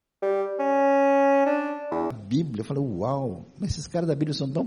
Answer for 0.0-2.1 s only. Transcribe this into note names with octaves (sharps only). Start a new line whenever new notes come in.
G3
C#4
D4
E2